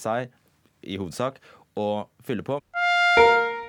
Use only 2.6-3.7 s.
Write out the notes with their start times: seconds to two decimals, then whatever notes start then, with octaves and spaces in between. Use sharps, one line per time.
2.76 F5
3.17 A#4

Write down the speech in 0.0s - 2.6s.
seg i hovedsak å fylle på